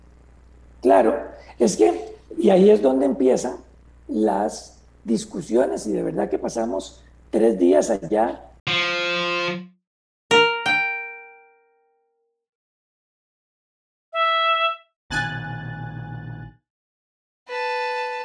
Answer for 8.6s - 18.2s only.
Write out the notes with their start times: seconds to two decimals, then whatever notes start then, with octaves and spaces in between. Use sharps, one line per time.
8.67 F3
10.31 A#4
10.66 G5
14.13 E5
15.10 A#1 B2 D#3 G#5 F#6 A6
17.48 B4 A5